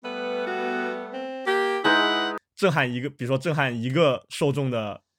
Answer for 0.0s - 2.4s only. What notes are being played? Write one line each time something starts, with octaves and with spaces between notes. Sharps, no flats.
G3 A3 B3 B4
F#4
C4
A#3 G4
G#3 D#4 E4 G#4 B4 F#5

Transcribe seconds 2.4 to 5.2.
震撼一个，比如说震撼一个受众的